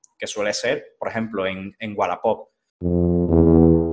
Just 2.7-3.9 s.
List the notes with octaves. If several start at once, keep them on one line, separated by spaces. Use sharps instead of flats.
F2
E2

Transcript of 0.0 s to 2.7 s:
que suele ser, por ejemplo, en, en Wallapop.